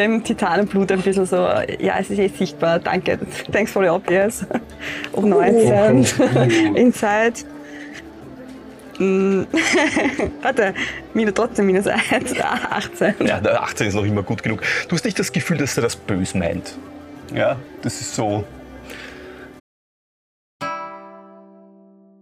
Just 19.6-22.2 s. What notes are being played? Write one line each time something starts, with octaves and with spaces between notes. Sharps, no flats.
G3 E4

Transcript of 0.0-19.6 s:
dem Titanenblut ein bisschen so, ja, es ist eh sichtbar, danke, thanks for the obvious. Um 19, Inside. Mm. Warte, minus, trotzdem minus 1, 18. Ja, der 18 ist noch immer gut genug. Du hast nicht das Gefühl, dass er das böse meint. Ja, das ist so.